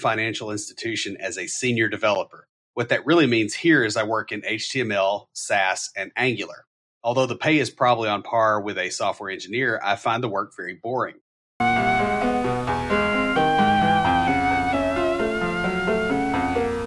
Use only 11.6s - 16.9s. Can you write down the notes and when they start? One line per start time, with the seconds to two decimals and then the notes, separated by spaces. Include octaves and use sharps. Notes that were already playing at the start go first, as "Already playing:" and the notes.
Already playing: A#2 F#5
11.76 C2
11.99 G#3
12.21 B3
12.44 B2
12.67 E2
12.90 G#3 F5
13.13 C4
13.36 D#3 G5
13.59 G#2
13.82 E3
14.05 F2
14.27 C#3 F#5
14.51 F2
14.73 C#4 E5
14.96 F4
15.19 A3 F5
15.41 F3
15.64 F#3
15.87 A3
16.10 C#3 F#5
16.33 F2
16.55 A#3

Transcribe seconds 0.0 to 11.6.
financial institution as a senior developer. What that really means here is I work in HTML, Sass, and Angular. Although the pay is probably on par with a software engineer, I find the work very boring.